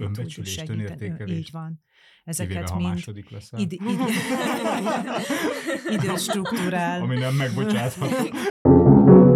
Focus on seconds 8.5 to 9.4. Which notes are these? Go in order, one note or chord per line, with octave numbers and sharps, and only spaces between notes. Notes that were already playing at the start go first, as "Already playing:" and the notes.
F2 C#3
C#2
C#3 F#3 B3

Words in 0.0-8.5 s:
itt tudjuk segíteni. Így van. Ezeket Kivéve, mind... második leszel. Id, id, időstruktúrál. Ami nem megbocsátható.